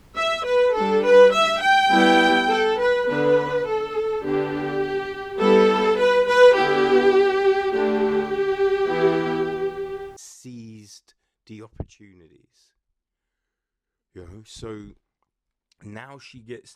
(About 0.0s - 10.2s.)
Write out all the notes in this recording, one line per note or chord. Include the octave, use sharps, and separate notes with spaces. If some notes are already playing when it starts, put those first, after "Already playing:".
E5
B4
G3 D4 A4
B4
E5
G5
G3 B3 E4
A4
B4
D3 B3 D4 B4
A4
D3 B3 D4 G4
G3 B3 E4 A4
B4
B4
D3 B3 E4 G4
D3 A3 D4 G4
E3 B3 E4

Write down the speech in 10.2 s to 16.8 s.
seized the opportunities. You know, so now she gets